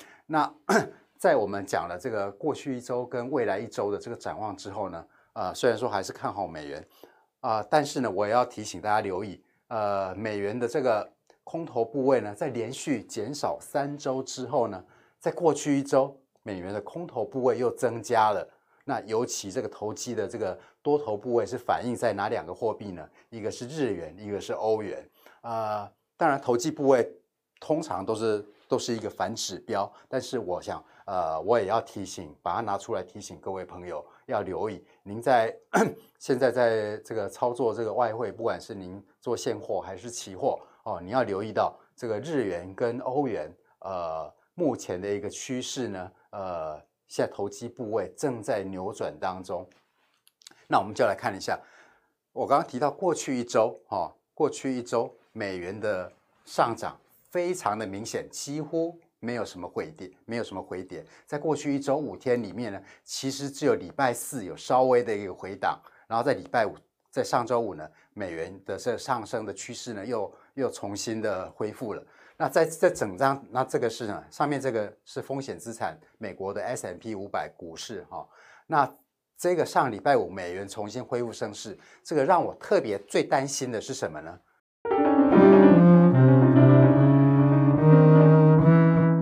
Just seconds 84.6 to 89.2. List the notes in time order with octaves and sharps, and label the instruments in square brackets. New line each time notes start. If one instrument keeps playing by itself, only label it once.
[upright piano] A#4
G4 A4
D4
C#4 D#4
C4 D4
[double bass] G3 [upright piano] D#4 F4
[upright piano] D4 E4
C#4 D#4
C4 D4
[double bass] F3
[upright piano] C#4
[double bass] C3 [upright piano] C4
[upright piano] C#4
D#4 F4
[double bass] C3 [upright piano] D4 E4
[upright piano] D4 E4
C#4 D#4
[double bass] C#3
[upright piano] D4
D#4
D4
[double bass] D#3 [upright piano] D#4
[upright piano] C4 D4
D4
C#4 D#4
[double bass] E3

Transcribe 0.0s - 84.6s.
那在我们讲了这个过去一周跟未来一周的这个展望之后呢，呃，虽然说还是看好美元啊，但是呢，我也要提醒大家留意，呃，美元的这个空头部位呢，在连续减少三周之后呢，在过去一周，美元的空头部位又增加了。那尤其这个投机的这个多头部位是反映在哪两个货币呢？一个是日元，一个是欧元。啊、当然投机部位通常都是都是一个反指标，但是我想，呃，我也要提醒，把它拿出来提醒各位朋友要留意。您在现在在这个操作这个外汇，不管是您做现货还是期货哦，你要留意到这个日元跟欧元，呃，目前的一个趋势呢，呃。现在投机部位正在扭转当中，那我们就来看一下。我刚刚提到过去一周，哈，过去一周美元的上涨非常的明显，几乎没有什么回跌，没有什么回跌。在过去一周五天里面呢，其实只有礼拜四有稍微的一个回档，然后在礼拜五，在上周五呢，美元的这上升的趋势呢，又又重新的恢复了。那在这整张，那这个是呢，上面这个是风险资产，美国的 S M P 五百股市哈。那这个上礼拜五美元重新恢复升势，这个让我特别最担心的是什么呢？